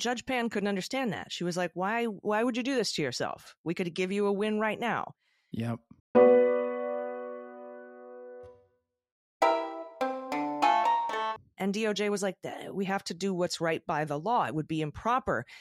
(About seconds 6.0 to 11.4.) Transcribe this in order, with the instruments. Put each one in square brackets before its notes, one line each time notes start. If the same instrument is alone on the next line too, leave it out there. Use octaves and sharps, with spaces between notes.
[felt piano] B3 F#4 B4 D5
[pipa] E4 G4 A#4 E5
C4
D3
A3 F4 A4 G#5
A#5
A3 A4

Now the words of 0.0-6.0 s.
Judge Pan couldn't understand that. She was like, "Why? Why would you do this to yourself? We could give you a win right now." Yep.